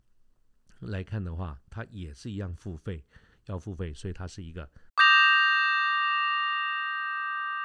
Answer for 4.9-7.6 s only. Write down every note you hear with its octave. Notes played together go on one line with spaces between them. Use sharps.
D6 D#6 G6 A#6 F7